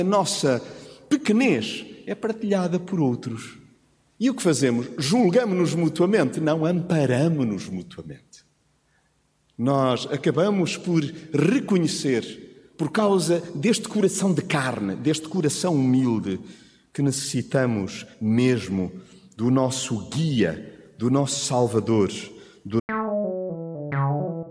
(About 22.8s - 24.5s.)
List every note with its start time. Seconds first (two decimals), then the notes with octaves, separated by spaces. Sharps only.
22.89 A3
23.07 G#3
23.24 F#3
23.49 E3
23.75 D3
23.92 C#3
24.10 D3
24.20 F#3
24.27 E3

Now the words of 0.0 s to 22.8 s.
a nossa pequenez é partilhada por outros. E o que fazemos? Julgamos-nos mutuamente? Não, amparamos-nos mutuamente. Nós acabamos por reconhecer, por causa deste coração de carne, deste coração humilde, que necessitamos mesmo do nosso guia, do nosso Salvador, do